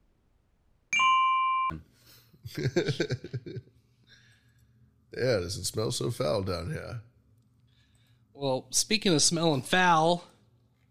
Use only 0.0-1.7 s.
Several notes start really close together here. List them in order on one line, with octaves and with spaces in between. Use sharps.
D7 F7 C6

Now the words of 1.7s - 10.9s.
in. yeah, does it smell so foul down here? well, speaking of smelling foul,